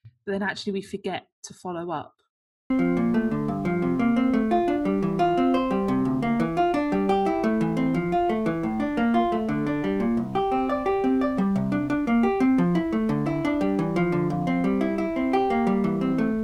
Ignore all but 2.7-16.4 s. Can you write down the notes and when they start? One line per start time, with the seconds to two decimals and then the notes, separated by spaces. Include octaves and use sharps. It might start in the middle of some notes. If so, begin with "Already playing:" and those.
Already playing: C4
2.79 F3
2.97 A#2
3.14 A3
3.31 D3
3.48 G2
3.65 F3
3.82 C3
3.99 A#3
4.16 C4
4.33 A3
4.51 F4
4.68 D4
4.85 G3
5.02 E3
5.19 F4
5.37 C4
5.54 C5
5.71 G3
5.88 C3
6.05 D2
6.22 A#3
6.40 E3
6.57 F4
6.74 D4
6.92 G3
7.09 G4
7.26 E4
7.44 A3
7.61 E3
7.77 C4
7.94 F3
8.12 F4
8.29 A3
8.46 E3
8.63 A2
8.80 D4
8.97 A#3
9.14 F4
9.32 A3
9.49 D3
9.67 D4
9.84 G3
10.00 A#2
10.17 C2
10.35 G4
10.52 C4
10.69 D5
10.86 G4
11.04 C4
11.21 D5
11.38 G3
11.56 C3
11.72 D4
11.90 D4
12.07 A#3
12.23 G4
12.40 C4
12.58 F3
12.75 E4
12.93 A3
13.09 D3
13.26 E4
13.45 D4
13.61 G3
13.79 E3
13.96 F3
14.12 D3
14.30 F2
14.47 C4
14.64 G3
14.81 E4
14.98 E4
15.16 C4
15.33 G4
15.50 A#3
15.67 G3
15.84 E3
16.01 C4
16.18 A3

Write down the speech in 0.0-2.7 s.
but then actually we forget to follow up.